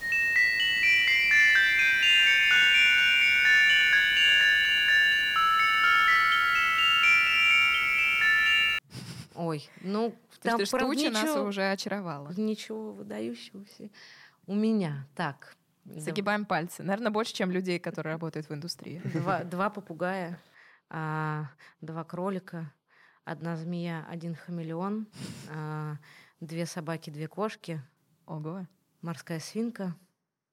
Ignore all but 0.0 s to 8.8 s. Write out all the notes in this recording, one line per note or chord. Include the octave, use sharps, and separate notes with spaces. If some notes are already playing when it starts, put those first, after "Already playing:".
Already playing: A#6
E7
B6
F#7
D7
C7
A6
G6
D#7
F7
C#7
F#6
D7
F7
C#7
A6
F#7
G#6
F7
A6
F7
A6
F7
E6
C#7
F6
B6
G7
E7
F7
D7
E7
C#7
G7
E7
A6
F7